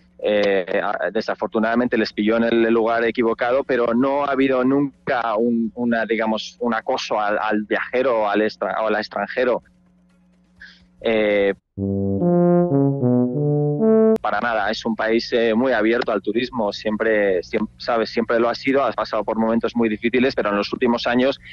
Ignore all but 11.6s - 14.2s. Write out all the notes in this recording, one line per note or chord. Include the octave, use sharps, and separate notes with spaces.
G2
F3
C#3
B2
D3
A3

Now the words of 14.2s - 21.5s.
para nada, es un país eh, muy abierto al turismo, siempre, siempre, sabes, siempre lo ha sido, has pasado por momentos muy difíciles, pero en los últimos años